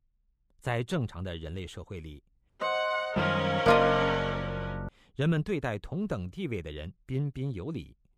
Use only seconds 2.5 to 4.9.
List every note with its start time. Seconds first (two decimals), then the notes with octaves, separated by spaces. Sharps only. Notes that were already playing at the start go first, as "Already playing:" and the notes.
2.61 C5 D#5 F#5
3.16 F#2 D#3 F3 G3 C#4 A#4 F5
3.66 F#1 A#3 D4 F4 D#5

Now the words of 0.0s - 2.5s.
在正常的人类社会里，